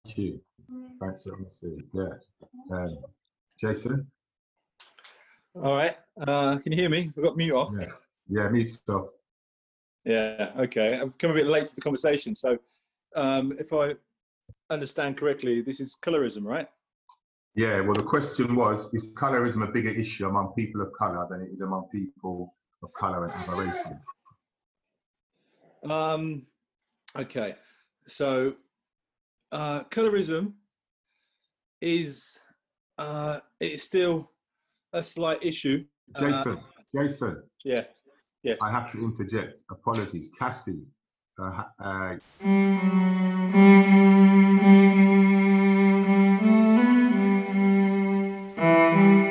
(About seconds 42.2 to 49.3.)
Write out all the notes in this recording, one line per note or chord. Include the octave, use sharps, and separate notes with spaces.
G3
F#3
G3
G3
G3
G3
G3
A3
B3
G3
G3
E3
G3